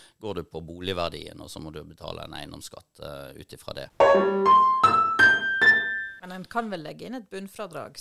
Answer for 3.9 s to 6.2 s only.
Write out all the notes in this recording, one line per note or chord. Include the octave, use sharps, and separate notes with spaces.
C#5
G3
C6
E6
G6
A6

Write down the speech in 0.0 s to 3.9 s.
går du på boligverdien, og så må du betale en eiendomsskatt uh, ut ifra det.